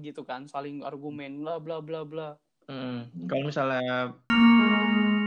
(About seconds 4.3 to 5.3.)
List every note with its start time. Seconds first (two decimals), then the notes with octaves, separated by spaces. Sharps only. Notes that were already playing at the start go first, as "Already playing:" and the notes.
Already playing: A#3 C#6 F6 A#6 C#7 F7
4.59 G#3